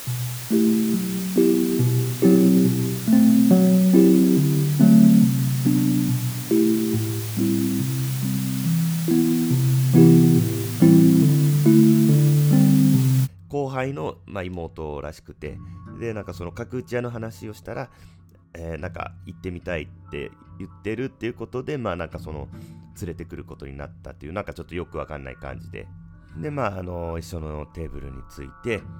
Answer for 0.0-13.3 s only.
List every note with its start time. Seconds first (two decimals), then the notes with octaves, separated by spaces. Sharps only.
0.07 B2
0.51 A3 E4 G4
0.93 F#3
1.36 B3 E4 G4
1.79 B2
2.22 F#3 C4 E4 G4
2.65 B2
3.08 A3 C4
3.51 F#3
3.94 C4 E4 G4
4.37 D3
4.80 F#3 A3 C4
5.22 C3
5.65 F#3 B3 D4
6.08 B2
6.51 A3 E4 G4
6.94 A2
7.37 G3 C4 E4
7.79 C3
8.23 G3 C4
8.65 E3
9.08 B3 E4
9.50 C3
9.93 E3 B3 E4 G4
10.37 A2
10.80 E3 G3 C4 E4
11.22 D3
11.66 A3 E4
12.09 D3
12.51 G3 C4
12.94 C3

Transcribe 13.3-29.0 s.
後輩の、まあ、妹らしくて、で、なんかその角打ち屋の話をしたら、えー、なんか行ってみたいって言ってるっていうことで、まあなんかその、連れてくることになったっていう、なんかちょっとよくわかんない感じで、で、まあ、あの、一緒のテーブルについて、